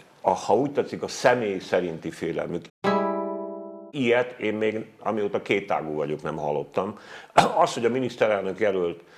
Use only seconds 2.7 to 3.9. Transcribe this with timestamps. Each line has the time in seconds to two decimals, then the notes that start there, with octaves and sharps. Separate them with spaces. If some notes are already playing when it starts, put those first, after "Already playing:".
2.84 G3 G#3 E4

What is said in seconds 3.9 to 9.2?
Ilyet én még, amióta kétágú vagyok, nem hallottam. Az, hogy a miniszterelnök jelölt